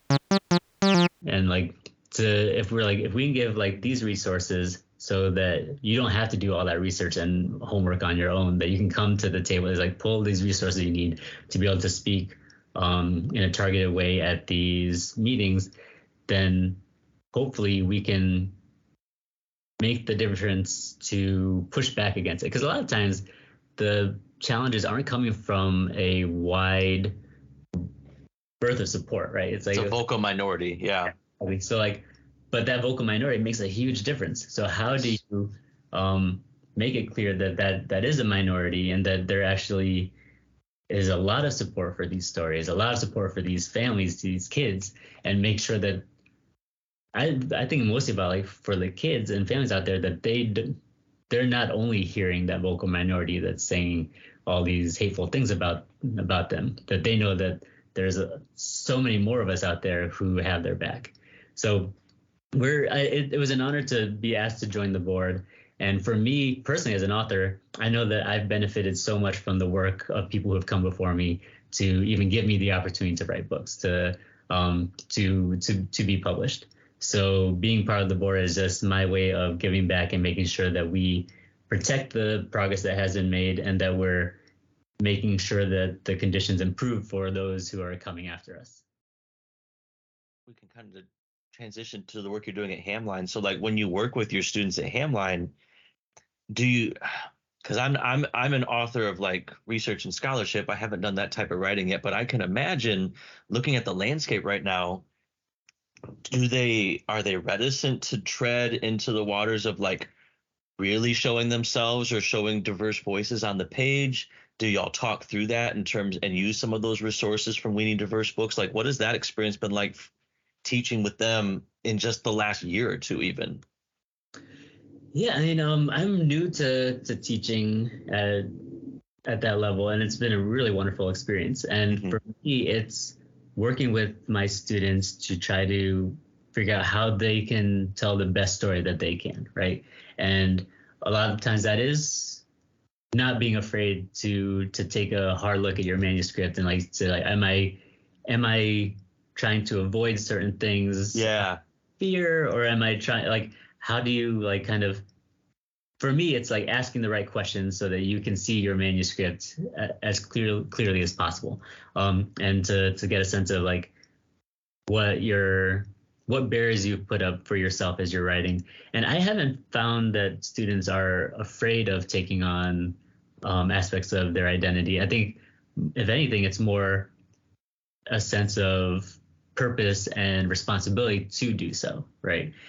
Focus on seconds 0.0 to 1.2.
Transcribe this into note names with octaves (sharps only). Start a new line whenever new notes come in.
C#3
G3
F3
G3
F3